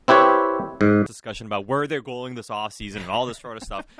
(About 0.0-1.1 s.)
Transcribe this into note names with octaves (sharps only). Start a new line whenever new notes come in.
C4 E4 G4 B4 C#5
G#2